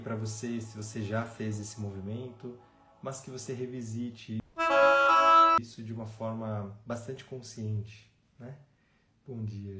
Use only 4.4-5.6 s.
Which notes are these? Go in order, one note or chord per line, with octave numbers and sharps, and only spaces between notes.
E4
C#4
E4